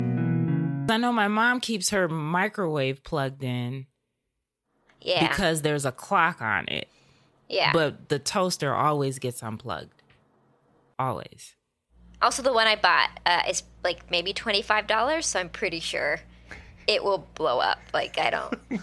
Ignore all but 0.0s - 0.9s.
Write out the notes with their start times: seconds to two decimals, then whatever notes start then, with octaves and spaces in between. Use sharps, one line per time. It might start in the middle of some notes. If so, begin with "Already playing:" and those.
Already playing: B2 F#3 A#3
0.17 E3
0.48 C#3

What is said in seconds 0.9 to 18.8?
I know my mom keeps her microwave plugged in Yeah. because there's a clock on it, yeah. but the toaster always gets unplugged. Always. also, the one I bought uh, is like maybe twenty five dollars, so I'm pretty sure it will blow up. Like I don't.